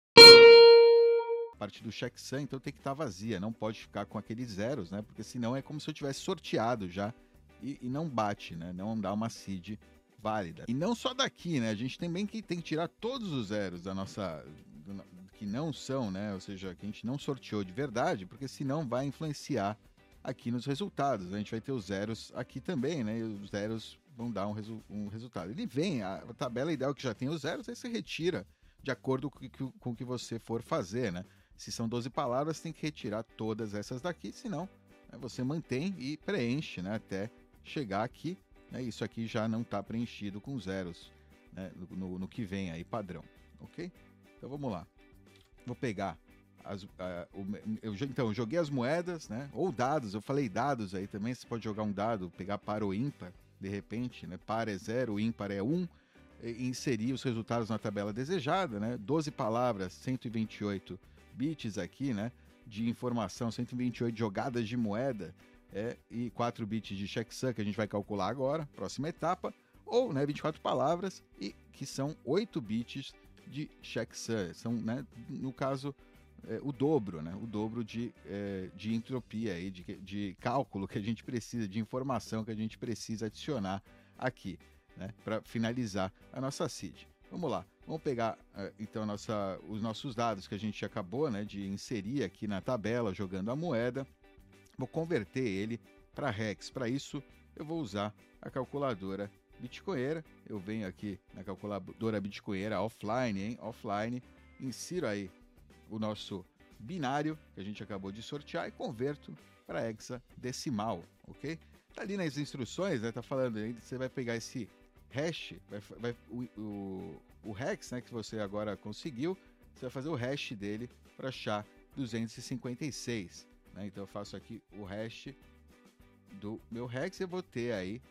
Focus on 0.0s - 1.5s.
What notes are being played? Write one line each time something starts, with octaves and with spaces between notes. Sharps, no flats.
A#4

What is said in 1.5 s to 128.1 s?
parte do checksum, então tem que estar vazia, não pode ficar com aqueles zeros, né? Porque senão é como se eu tivesse sorteado já e, e não bate, né? Não dá uma seed válida. E não só daqui, né? A gente também que tem que tirar todos os zeros da nossa. Do, que não são, né? Ou seja, que a gente não sorteou de verdade, porque senão vai influenciar aqui nos resultados. A gente vai ter os zeros aqui também, né? E os zeros vão dar um, resu um resultado. Ele vem, a, tabela ideal que já tem os zeros, aí você retira de acordo com, com o que você for fazer, né? Se são 12 palavras, tem que retirar todas essas daqui, senão né, você mantém e preenche, né? Até chegar aqui né, isso aqui já não está preenchido com zeros né, no, no, que vem aí padrão, ok? Então vamos lá. Vou pegar as, uh, o, eu, então, eu joguei as moedas, né? Ou dados, eu falei dados aí também. Você pode jogar um dado, pegar par ou ímpar, de repente, né? Par é zero, ímpar é um, inserir os resultados na tabela desejada, né? 12 palavras, 128 bits aqui, né? De informação, 128 jogadas de moeda é, e 4 bits de checksum, que a gente vai calcular agora, próxima etapa, ou né, 24 palavras, e que são 8 bits de checksum. São, né, no caso, é, o dobro, né, o dobro de, é, de entropia, aí, de, de cálculo que a gente precisa, de informação que a gente precisa adicionar aqui, né, para finalizar a nossa seed. Vamos lá, vamos pegar é, então nossa, os nossos dados que a gente acabou né, de inserir aqui na tabela, jogando a moeda vou converter ele para Rex. Para isso, eu vou usar a calculadora Bitcoinera. Eu venho aqui na calculadora Bitcoinera offline, hein? Offline, insiro aí o nosso binário que a gente acabou de sortear e converto para hexadecimal, ok? Tá ali nas instruções, né? Tá falando aí, você vai pegar esse hash, vai, vai, o, o, o hex, né, que você agora conseguiu, você vai fazer o hash dele para achar 256. Né? Então eu faço aqui o hash do meu hex e vou ter aí